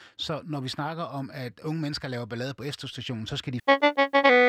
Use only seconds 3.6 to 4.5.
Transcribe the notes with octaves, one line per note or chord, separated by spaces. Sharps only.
C#4
D4
C#4
C#4
C#4
B3